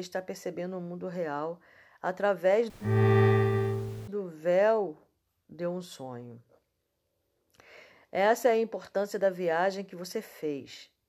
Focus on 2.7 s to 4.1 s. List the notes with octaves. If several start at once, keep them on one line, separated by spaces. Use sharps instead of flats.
A2 G4